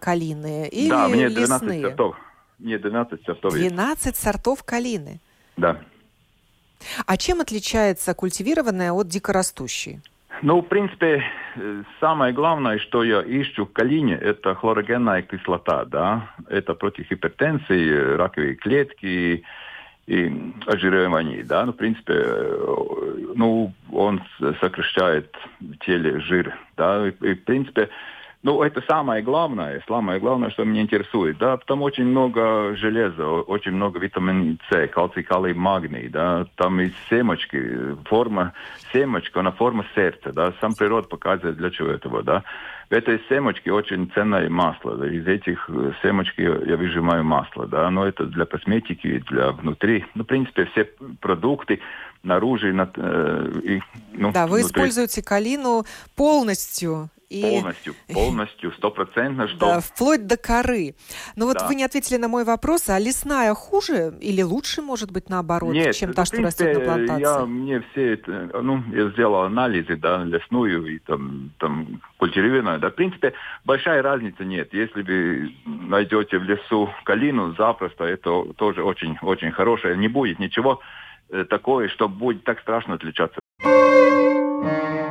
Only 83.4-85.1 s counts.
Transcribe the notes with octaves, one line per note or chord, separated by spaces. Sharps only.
D4 C5 C#5
D#3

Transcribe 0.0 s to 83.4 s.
калины или Да, мне 12 лесные? сортов. Мне 12 сортов 12 есть. сортов калины? Да. А чем отличается культивированная от дикорастущей? Ну, в принципе, самое главное, что я ищу в калине, это хлорогенная кислота, да. Это против гипертензии, раковые клетки и ожиревания, да. Ну, в принципе, ну, он сокращает в теле жир, да. И в принципе, ну, это самое главное, самое главное, что меня интересует, да, там очень много железа, очень много витамина С, кальций, калий, магний, да, там и семечки, форма, семечка, она форма сердца, да, сам природа показывает, для чего этого, да. В этой семечке очень ценное масло, да, из этих э, семечки я выжимаю масло, да, но это для косметики, для внутри, ну, в принципе, все продукты, наружу и, на, э, и ну, Да, вы внутри. используете калину полностью и... Полностью, полностью, стопроцентно, что... Да, вплоть до коры. Но вот да. вы не ответили на мой вопрос, а лесная хуже или лучше, может быть, наоборот, Нет, чем та, что принципе, растет на плантации? Я, мне все это, ну, я сделал анализы, да, лесную и там, там культивированную, да, в принципе, большая разница нет. Если вы найдете в лесу калину, запросто, это тоже очень, очень хорошее, не будет ничего э, такое, что будет так страшно отличаться,